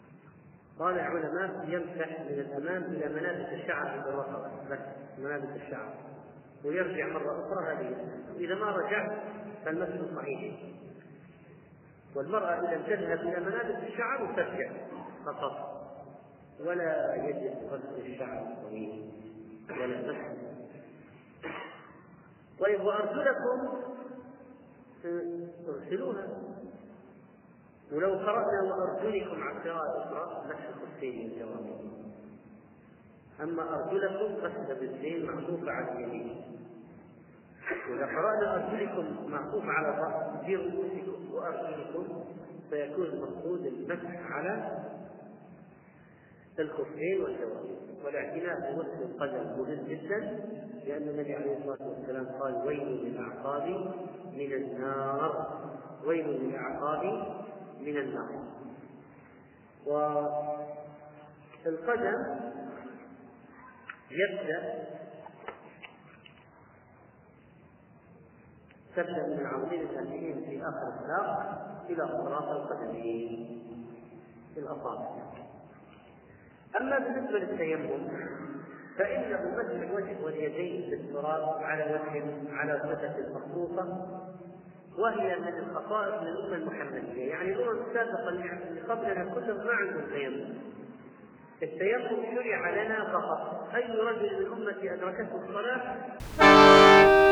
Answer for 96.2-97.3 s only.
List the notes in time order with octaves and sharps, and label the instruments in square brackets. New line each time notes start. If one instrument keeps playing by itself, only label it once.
[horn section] D3 G3 D4 A4 [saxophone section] D#4 G4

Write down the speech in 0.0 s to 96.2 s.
قال العلماء يمسح من الأمام إلى منابت الشعر عند الرقبة بس منابت الشعر. ويرجع مرة أخرى هذه. إذا ما رجع فالمسح صحيح. والمرأة إذا تذهب إلى منابت الشعر وترجع فقط. ولا يجب غسل الشعر الطويل ولا مسح طيب وأرجلكم؟ اغسلوها. ولو قرأنا وأرجلكم عن قراءة أخرى مسح الخفين الجوامع أما أرجلكم مسح بالزين معطوفة على اليمين. إذا قرأنا أرجلكم معطوف على الرأس برؤوسكم وأرجلكم فيكون المقصود المسح على الخفين والجوارح. والاعتناء بغسل القدم مهم جدا لأن النبي عليه الصلاة والسلام قال ويل للأعقاب من النار. ويل للأعقاب من النار. والقدم يبدأ تبدأ من العظمين الأساسيين في آخر الساق إلى أطراف القدمين. في الأصابع. أما بالنسبة للتيمم فإنه مسح الوجه واليدين بالتراب على وجه على صفة مخصوصة وهي من الخصائص من الأمة المحمدية، يعني الأمم السابقة اللي قبلنا كلهم ما عندهم تيمم. التيمم شرع لنا فقط، أي رجل من أمتي أدركته الصلاة